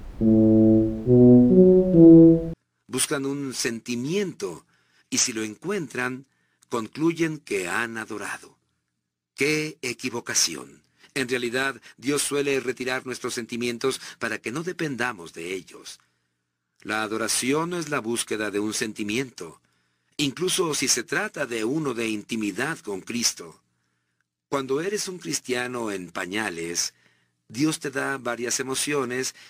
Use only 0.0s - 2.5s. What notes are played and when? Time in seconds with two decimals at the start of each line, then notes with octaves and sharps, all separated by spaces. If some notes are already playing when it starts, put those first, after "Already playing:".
0.21 A2
1.07 B2
1.50 F#3
1.93 E3